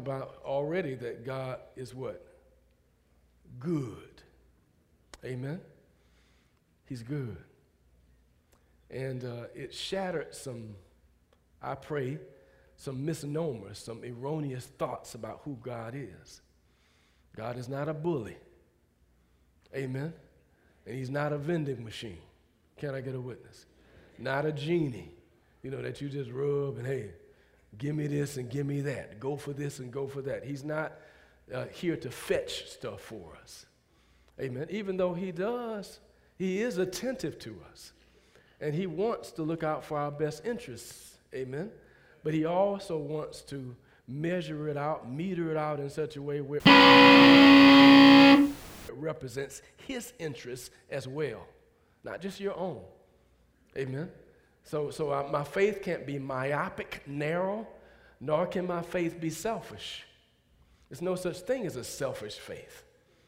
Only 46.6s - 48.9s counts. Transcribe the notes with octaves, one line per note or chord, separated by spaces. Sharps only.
C#4 B4